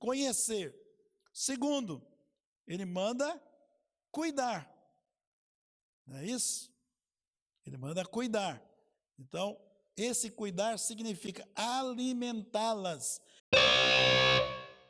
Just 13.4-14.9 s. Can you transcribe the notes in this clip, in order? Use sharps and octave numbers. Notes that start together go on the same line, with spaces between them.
C5 D5